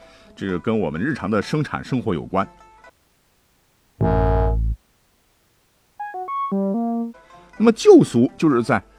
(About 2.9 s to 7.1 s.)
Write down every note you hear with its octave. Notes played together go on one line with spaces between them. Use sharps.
A1 F#2
G#5
F#4
C#6
G3
A#3